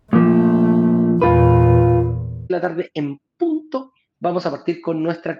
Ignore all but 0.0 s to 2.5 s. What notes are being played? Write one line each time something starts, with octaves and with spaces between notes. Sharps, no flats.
A#2 F3 A3
E2 A#2 F4 B4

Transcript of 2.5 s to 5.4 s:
la tarde en punto vamos a partir con nuestra